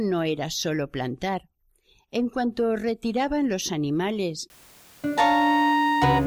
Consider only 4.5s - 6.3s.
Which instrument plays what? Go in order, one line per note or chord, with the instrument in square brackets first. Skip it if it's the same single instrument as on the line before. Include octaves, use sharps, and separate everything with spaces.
[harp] D4
[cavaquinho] C#5 F5 A5 [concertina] A#5
[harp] C#2 [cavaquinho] F#4 B4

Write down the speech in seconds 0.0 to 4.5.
no era sólo plantar. En cuanto retiraban los animales,